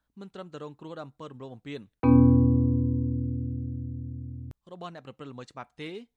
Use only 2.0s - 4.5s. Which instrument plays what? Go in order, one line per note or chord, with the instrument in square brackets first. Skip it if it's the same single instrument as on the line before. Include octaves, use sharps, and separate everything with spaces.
[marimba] E2 B2 B3 C#4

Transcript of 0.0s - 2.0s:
មិនត្រឹមតែរងគ្រោះដោយអំពើរំលោភបំពាន